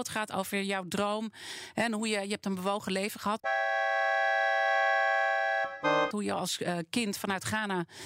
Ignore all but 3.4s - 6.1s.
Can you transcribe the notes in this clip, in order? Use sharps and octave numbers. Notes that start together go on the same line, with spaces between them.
C#5 E5 G5
D#3 D4 C5 C6 D#6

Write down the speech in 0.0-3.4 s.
Het gaat over jouw droom en hoe je, je hebt een bewogen leven gehad.